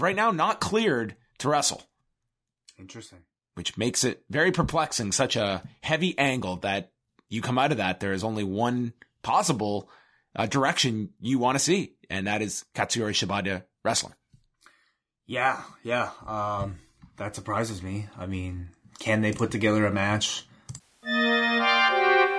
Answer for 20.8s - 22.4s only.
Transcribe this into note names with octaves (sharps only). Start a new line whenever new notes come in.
A#3 D#5 A6
D5 G5 C6 D6 F6
F#4 G4 C5 G5